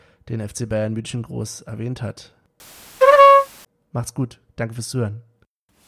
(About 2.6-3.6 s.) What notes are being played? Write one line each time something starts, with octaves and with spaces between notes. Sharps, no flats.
C5
C#5
D5
C#5